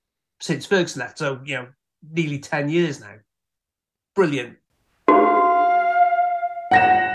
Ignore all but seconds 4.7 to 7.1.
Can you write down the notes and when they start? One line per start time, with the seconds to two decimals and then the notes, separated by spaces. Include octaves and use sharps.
5.08 F#4 F5
6.71 F#5 A#6 E7